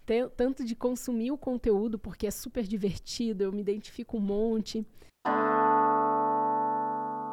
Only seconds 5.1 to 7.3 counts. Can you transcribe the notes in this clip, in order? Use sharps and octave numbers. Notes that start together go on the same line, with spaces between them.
D3 A3 B3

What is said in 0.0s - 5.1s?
tanto de consumir o conteúdo, porque é super divertido, eu me identifico um monte,